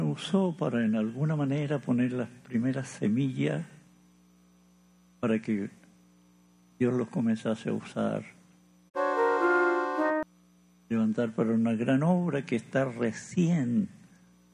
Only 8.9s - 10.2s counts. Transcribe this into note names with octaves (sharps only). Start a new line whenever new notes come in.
D4 F#4 C5 C#5
A#4
F4
D#4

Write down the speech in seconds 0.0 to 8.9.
usó para en alguna manera poner las primeras semillas para que Dios los comenzase a usar,